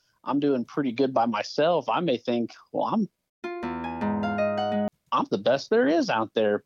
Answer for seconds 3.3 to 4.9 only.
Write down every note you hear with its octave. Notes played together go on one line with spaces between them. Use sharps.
F4
E2
G#5
G#2
F5
D#5
F#5
G#3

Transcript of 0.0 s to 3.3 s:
I'm doing pretty good by myself, I may think, well, I'm